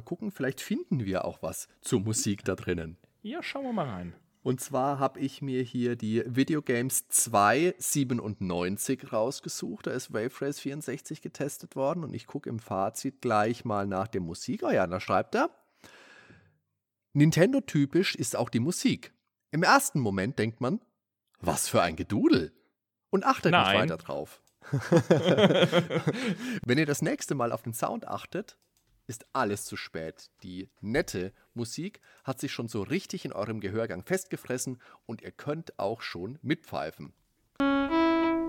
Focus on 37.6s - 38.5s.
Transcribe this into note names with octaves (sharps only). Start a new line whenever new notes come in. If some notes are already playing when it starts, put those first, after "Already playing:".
Already playing: C#4
E4